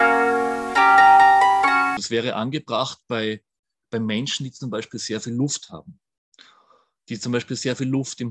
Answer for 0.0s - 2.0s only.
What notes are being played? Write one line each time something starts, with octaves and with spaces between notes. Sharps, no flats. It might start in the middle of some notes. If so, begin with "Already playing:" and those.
Already playing: A#3 C#4 F#4 A#5
C#4 G4 A#5
A#5
A#5
B5
C#4 F#4 C#6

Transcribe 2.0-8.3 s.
das wäre angebracht bei, bei Menschen, die zum Beispiel sehr viel Luft haben. Die zum Beispiel sehr viel Luft im